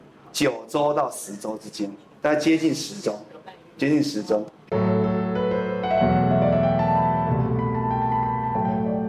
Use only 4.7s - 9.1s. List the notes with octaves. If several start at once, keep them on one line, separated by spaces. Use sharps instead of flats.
A2 F#3 A3 A4
A4
B4
C5
F#5
E5
E2 B2 F#3 A3 F#5
E5
D5
E5
G5
A5
B5
C2 B2 A3
B5
A5
G5
A5
B5
B5
A5
A2 F#3 A3 G5
G5
D5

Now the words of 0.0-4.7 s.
九周到十周之间，大概接近十周，接近十周，